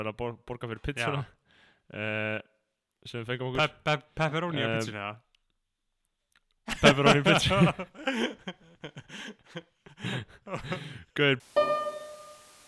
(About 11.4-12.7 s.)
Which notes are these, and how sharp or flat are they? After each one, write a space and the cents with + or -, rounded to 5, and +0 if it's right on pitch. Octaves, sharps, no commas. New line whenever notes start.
D5 +45